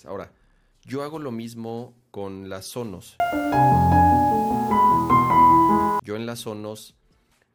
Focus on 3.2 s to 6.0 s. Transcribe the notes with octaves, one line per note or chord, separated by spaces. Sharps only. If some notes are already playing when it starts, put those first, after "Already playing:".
Already playing: F5
D4
C3 G#5
F2
D4 G#5
B2
A3
B2
G#3 B5
E2
B2 C6
E2 B5
E3
G#3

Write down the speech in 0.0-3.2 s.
Ahora, yo hago lo mismo con las Sonos.